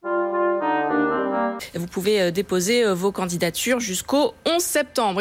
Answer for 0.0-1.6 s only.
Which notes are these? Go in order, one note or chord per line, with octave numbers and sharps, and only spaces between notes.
G3 F4
G3 F4
D3 D#4
D#2 D4
C4
G3
A#3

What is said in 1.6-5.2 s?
Vous pouvez euh, déposer euh, vos candidatures jusqu'au 11 septembre.